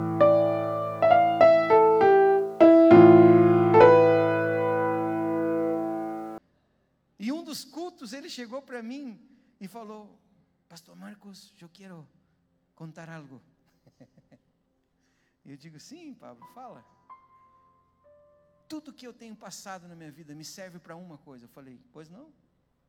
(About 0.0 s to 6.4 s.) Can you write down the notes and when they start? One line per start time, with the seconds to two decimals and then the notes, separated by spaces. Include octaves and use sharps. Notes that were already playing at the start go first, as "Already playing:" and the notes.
Already playing: A2 E3
0.21 D5
1.02 E5
1.11 F5
1.41 E5
1.70 A4
2.01 G4
2.61 E4
2.91 A2 E3 F4
3.74 A4
3.80 B4